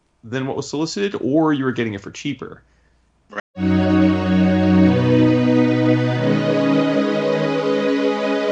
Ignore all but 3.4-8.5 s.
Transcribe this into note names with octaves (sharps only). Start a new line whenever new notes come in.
F#2 F#3 D#4 F#4 C#5
B2 B3 D#4 B4
D#3 G#3 C#4 B4 D#5
G#3 C#4 B4 D#5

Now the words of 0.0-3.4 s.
than what was solicited or you were getting it for cheaper Right.